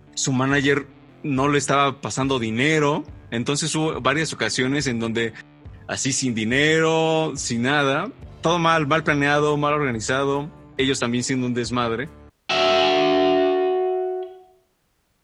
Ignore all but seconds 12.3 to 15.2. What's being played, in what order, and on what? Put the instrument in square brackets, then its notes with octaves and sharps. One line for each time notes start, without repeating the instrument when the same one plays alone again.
[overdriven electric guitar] F#4 E5